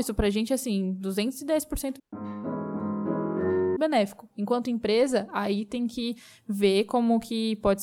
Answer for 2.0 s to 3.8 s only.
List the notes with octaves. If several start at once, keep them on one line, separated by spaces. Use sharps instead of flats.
G#2
E3 G#3 C#4 E4
G#2
E3 G#3 C#4 E4
F#2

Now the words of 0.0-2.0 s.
isso pra gente é, assim, 210%